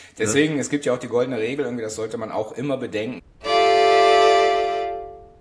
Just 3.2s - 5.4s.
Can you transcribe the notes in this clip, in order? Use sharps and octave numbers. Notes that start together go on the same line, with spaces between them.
F4 G4 A4 D5 E5